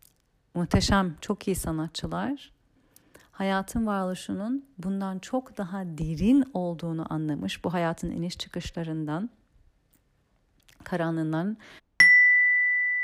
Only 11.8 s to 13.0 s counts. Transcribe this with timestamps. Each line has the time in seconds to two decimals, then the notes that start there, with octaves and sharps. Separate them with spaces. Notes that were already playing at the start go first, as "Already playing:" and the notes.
12.00 B6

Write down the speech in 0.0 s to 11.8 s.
muhteşem, çok iyi sanatçılar hayatın varoluşunun bundan çok daha derin olduğunu anlamış. Bu hayatın iniş çıkışlarından, karanlığından